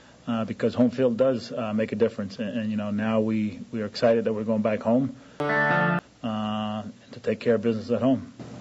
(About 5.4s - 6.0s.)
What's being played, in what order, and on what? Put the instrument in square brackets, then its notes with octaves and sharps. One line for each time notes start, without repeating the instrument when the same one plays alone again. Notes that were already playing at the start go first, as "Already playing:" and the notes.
Already playing: [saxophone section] D3
[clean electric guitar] A3
F3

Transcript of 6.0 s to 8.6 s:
uh, to take care of business at home.